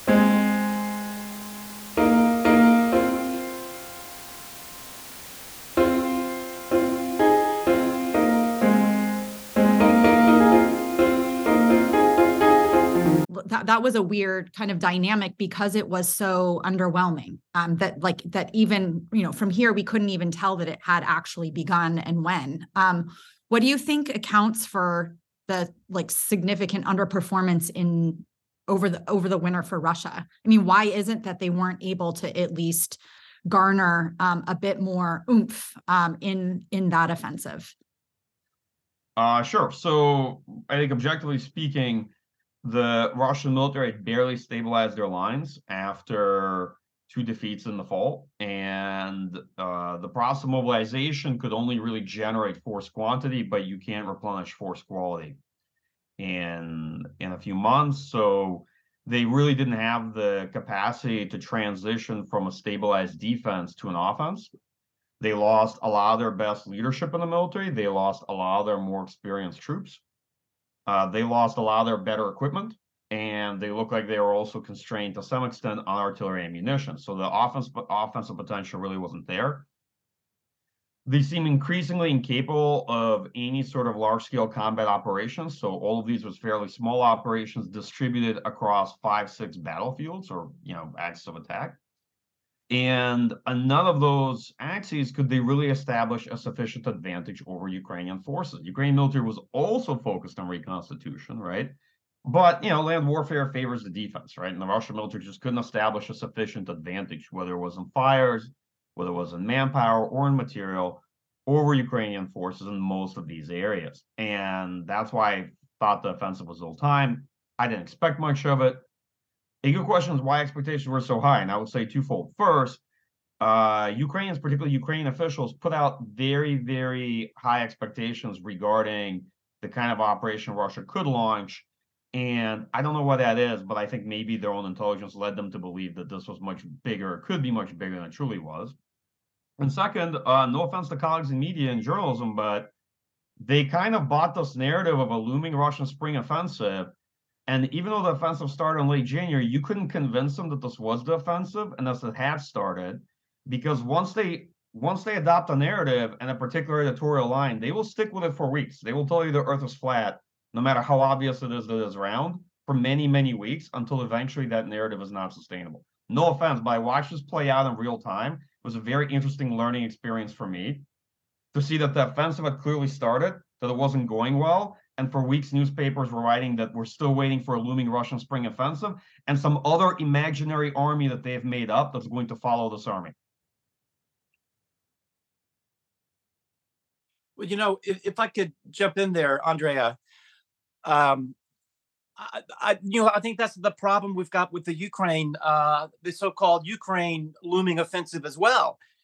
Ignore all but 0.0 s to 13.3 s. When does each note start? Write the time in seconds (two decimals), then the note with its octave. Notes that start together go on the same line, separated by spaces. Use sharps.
0.08 G#3 C4
1.97 A#3 D#4
2.45 A#3 D#4
2.92 C4 F4
5.77 C4 F4
6.71 C4 F4
7.19 D#4 G#4
7.67 C4 F4
8.14 A#3 D#4
8.61 G#3 C4
9.56 G#3 C4
9.80 A#3 D#4
10.04 A#3 D#4
10.27 A#3 D#4
10.40 G#4
10.51 C4 F4
10.98 C4 F4
11.46 A#3 D#4
11.70 C4 F4
11.93 D#4 G#4
12.18 C4 F4
12.41 D#4 G#4
12.64 G#4
12.73 C4 F4
12.95 F3
13.05 D#3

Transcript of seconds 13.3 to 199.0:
that that was a weird kind of dynamic because it was so underwhelming um, that like that even you know from here we couldn't even tell that it had actually begun and when. Um, what do you think accounts for the like significant underperformance in over the over the winter for russia? I mean why isn't that they weren't able to at least garner um, a bit more oomph um, in in that offensive? Uh sure. So i think objectively speaking the Russian military had barely stabilized their lines after two defeats in the fall, and uh, the process of mobilization could only really generate force quantity, but you can't replenish force quality in in a few months. So they really didn't have the capacity to transition from a stabilized defense to an offense. They lost a lot of their best leadership in the military. They lost a lot of their more experienced troops. Uh, they lost a lot of their better equipment and they look like they were also constrained to some extent on artillery ammunition. So the offense, offensive potential really wasn't there. They seem increasingly incapable of any sort of large-scale combat operations. So all of these was fairly small operations distributed across five, six battlefields or you know axes of attack. And none of those axes could they really establish a sufficient advantage over Ukrainian forces. Ukrainian military was also focused on reconstitution, right? But you know, land warfare favors the defense, right? And the Russian military just couldn't establish a sufficient advantage, whether it was in fires, whether it was in manpower or in material, over Ukrainian forces in most of these areas. And that's why I thought the offensive was ill time. I didn't expect much of it. A good question is why expectations were so high. And I would say twofold. First, uh, Ukrainians, particularly Ukrainian officials, put out very, very high expectations regarding the kind of operation Russia could launch and I don't know what that is, but I think maybe their own intelligence led them to believe that this was much bigger, could be much bigger than it truly was. And second, uh, no offense to colleagues in media and journalism, but they kind of bought this narrative of a looming Russian spring offensive. And even though the offensive started in late January, you couldn't convince them that this was the offensive and that it had started, because once they once they adopt a narrative and a particular editorial line, they will stick with it for weeks. They will tell you the Earth is flat no matter how obvious it is that it's round, for many, many weeks until eventually that narrative is not sustainable. No offense, but I watched this play out in real time. It was a very interesting learning experience for me to see that the offensive had clearly started, that it wasn't going well. And for weeks, newspapers were writing that we're still waiting for a looming Russian spring offensive and some other imaginary army that they've made up that's going to follow this army. Well, you know, if, if I could jump in there, Andrea, um, I, I, you know, I think that's the problem we've got with the Ukraine, uh, the so-called Ukraine looming offensive as well.